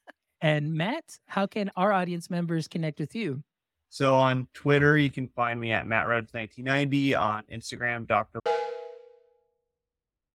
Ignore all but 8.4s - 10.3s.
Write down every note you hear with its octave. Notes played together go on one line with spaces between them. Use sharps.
A#4 B4 E5 G#5